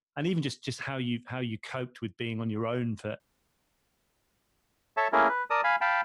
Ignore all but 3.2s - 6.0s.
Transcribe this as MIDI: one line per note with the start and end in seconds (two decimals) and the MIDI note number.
4.97 5.08 69
4.97 5.08 73
4.97 5.08 76
4.97 5.08 81
5.13 5.28 57
5.13 5.28 58
5.13 5.28 61
5.13 5.28 64
5.13 5.28 68
5.13 5.28 70
5.28 5.44 71
5.50 5.61 70
5.50 5.61 74
5.50 5.61 81
5.50 5.61 87
5.64 5.76 77
5.64 5.76 80
5.64 5.76 83
5.81 6.01 77
5.81 6.01 79
5.81 6.01 81
5.81 6.01 83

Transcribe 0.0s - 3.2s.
And even just just how you how you coped with being on your own for